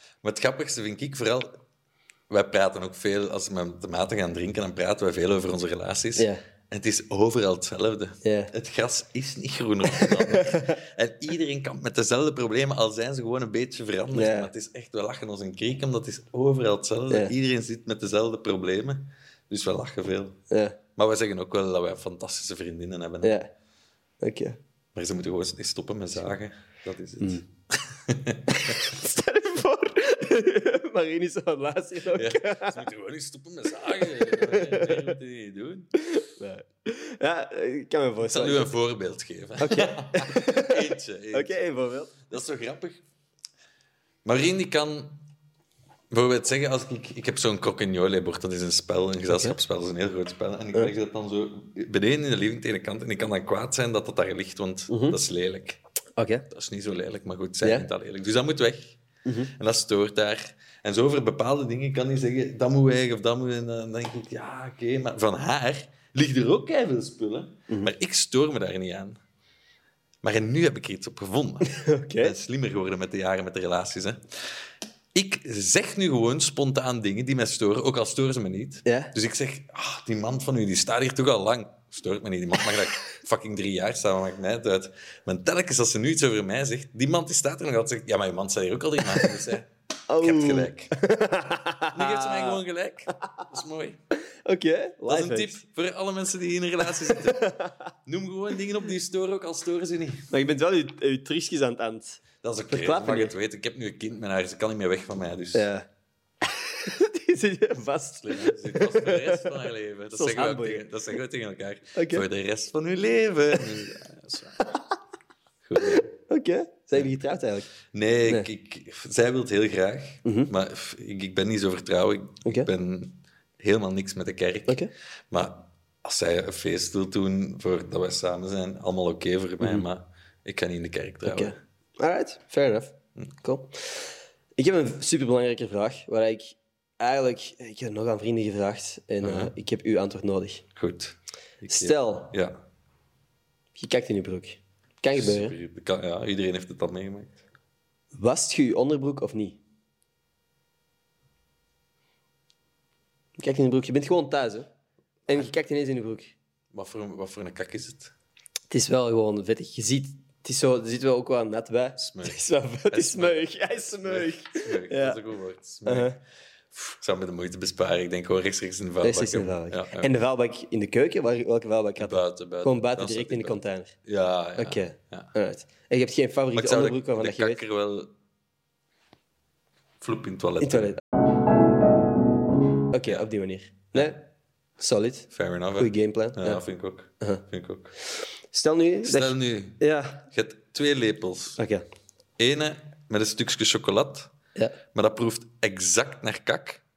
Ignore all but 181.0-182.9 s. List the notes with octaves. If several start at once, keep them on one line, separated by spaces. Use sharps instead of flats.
C#2 B2 A3 D#5 F#5
C#2 B2 A3 E5 G#5
C#2 B2 A3 D#5 F#5
C#2 B2 A3
C#2 C#3 G#3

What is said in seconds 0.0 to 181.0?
Maar het grappigste vind ik vooral... Wij praten ook veel, als we met de maten gaan drinken, dan praten wij veel over onze relaties. Ja. En het is overal hetzelfde. Ja. Het gras is niet groener. En iedereen kampt met dezelfde problemen, al zijn ze gewoon een beetje veranderd. Maar het is echt, we lachen ons een kriek, omdat het is overal hetzelfde. Iedereen zit met dezelfde problemen. Dus we lachen veel. Ja, Maar wij zeggen ook wel dat wij fantastische vriendinnen hebben. ja. Oké. Maar ze moeten gewoon eens stoppen met zagen. Dat is het. Mm. Stel je voor, Marien is zo'n laatste nog. Ja, ze moeten gewoon eens stoppen met zagen. Nee, dat moet je niet doen. Ja. Ja, ik kan me Ik zal voorstellen. u een voorbeeld geven. Oké. Eentje. eentje. Oké, een voorbeeld. Dat is zo grappig. Marien die kan bijvoorbeeld zeggen, als ik, ik heb zo'n croquignole-bord, dat is een spel, een gezelschapsspel, dat is een heel groot spel. En ik leg dat dan zo beneden in de living tegen de kant en ik kan dan kwaad zijn dat dat daar ligt, want dat is lelijk. Oké. Dat is niet zo lelijk, maar goed, zij Ja. vindt dat lelijk. Dus dat moet weg. En dat stoort daar. En zo over bepaalde dingen kan hij zeggen, dat moet weg of dat moet... En dan denk ik, ja, oké, maar van haar ligt er ook veel spullen. Maar ik stoor me daar niet aan. Maar nu heb ik er iets op gevonden. Ben slimmer geworden met de jaren, met de relaties. Hè. Ik zeg nu gewoon spontaan dingen die mij storen, ook al storen ze me niet. Dus ik zeg, ah, die man van u die staat hier toch al lang. Stoort me niet. Die man mag daar fucking drie jaar staan, maakt mij het uit. Maar telkens als ze nu iets over mij zegt, die man die staat er nog altijd zegt, ja, maar je man staat hier ook al drie maanden. Dus hè, Oh. je hebt gelijk. Nu geeft ze mij gewoon gelijk. Dat is mooi. Oké, Dat is een tip voor alle mensen die in een relatie zitten. Noem gewoon dingen op die storen, ook al storen ze niet. Maar je bent wel je, je aan het het... Dat is oké, ik mag je. het weten. Ik heb nu een kind met haar, ze kan niet meer weg van mij. Dus Ja. Zit je vast. zit vast voor de rest van haar leven. Dat Zoals zeggen, we tegen, dat zeggen we tegen elkaar. Voor de rest van uw leven. Ja. Goed. Oké. Zijn jullie getrouwd eigenlijk? Nee, Nee. Ik, ik, zij wil het heel graag. Maar pff, ik, ik ben niet zo vertrouwen. Ik ben helemaal niks met de kerk. Oké. Maar als zij een feest wil doen voordat wij samen zijn, allemaal oké voor mij. Maar ik ga niet in de kerk trouwen. Oké. Alright, fair enough. Cool. Ik heb een superbelangrijke vraag, waar ik eigenlijk... Ik heb nog aan vrienden gevraagd en eh, ik heb uw antwoord nodig. Goed. Ik- Stel, Ja. je kijkt in je broek. Kan gebeuren. Super. Ja, iedereen heeft het al meegemaakt. Wast je je onderbroek of niet? Je kijkt in je broek. Je bent gewoon thuis, hè? En je kijkt ineens in je broek. Wat voor, wat voor een kak is het? Het is wel gewoon vettig. Je ziet... Het is zo, er zit wel ook wel net bij. Smeug. Het is wel het is smeug. Hij is smeug. Smeug, Ja. Dat is een goed woord. Smeug. Uh-huh. Pff, Ik zou me de moeite besparen. Ik denk gewoon rechtstreeks in de vuilbak. Rechtstreeks in de joh. vuilbak. Ja. En de vuilbak in de keuken? Waar, welke vuilbak had je? Buiten, buiten. Gewoon buiten, direct in de ik container? Ja, ja. Oké. Alright. En je hebt geen favoriete ik onderbroek de, waarvan dat je weet... kakker wel... Vloep in het toilet. In toilet.